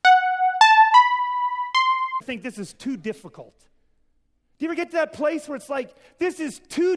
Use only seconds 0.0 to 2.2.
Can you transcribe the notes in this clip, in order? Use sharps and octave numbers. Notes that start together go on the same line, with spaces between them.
F#5
A5
B5
C6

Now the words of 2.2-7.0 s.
think this is too difficult? Do you ever get to that place where it's like, this is too